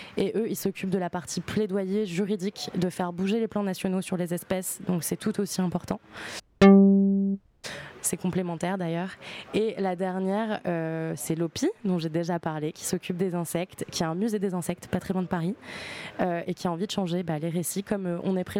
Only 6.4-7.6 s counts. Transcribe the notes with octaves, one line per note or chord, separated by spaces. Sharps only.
G3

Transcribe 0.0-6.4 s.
et eux, ils s'occupent de la partie plaidoyer juridique, de faire bouger les plans nationaux sur les espèces. Donc c'est tout aussi important.